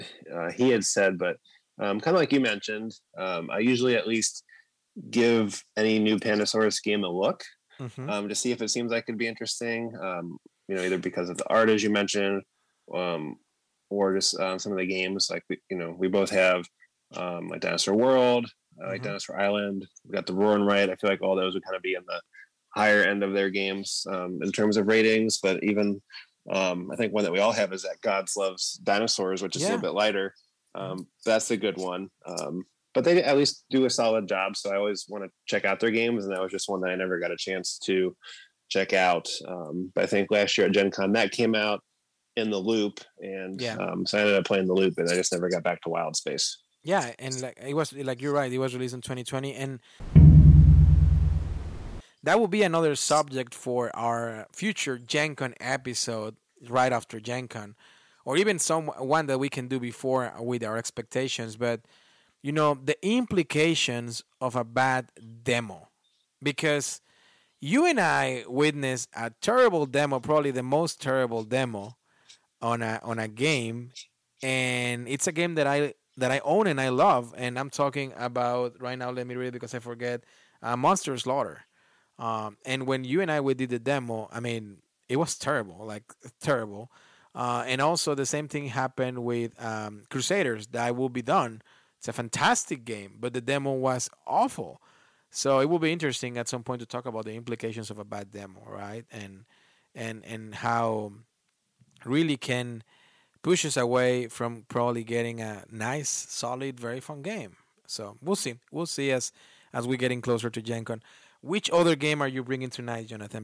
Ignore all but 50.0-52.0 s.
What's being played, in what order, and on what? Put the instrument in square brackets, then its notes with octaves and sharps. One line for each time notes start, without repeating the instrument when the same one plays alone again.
[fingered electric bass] B1 E2 D3 D#3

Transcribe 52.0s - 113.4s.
that will be another subject for our future Gen Con episode right after Gen Con, or even some one that we can do before with our expectations, but you know, the implications of a bad demo. Because you and I witnessed a terrible demo, probably the most terrible demo on a on a game, and it's a game that I that I own and I love, and I'm talking about right now. Let me read it because I forget. Uh, Monster Slaughter. Um, and when you and I we did the demo, I mean, it was terrible, like terrible. Uh, and also the same thing happened with um, Crusaders. Thy Will Be Done it's a fantastic game, but the demo was awful. So it will be interesting at some point to talk about the implications of a bad demo, right? And and and how really can push us away from probably getting a nice, solid, very fun game. So we'll see. We'll see as as we're getting closer to Gen Con. Which other game are you bringing tonight, Jonathan?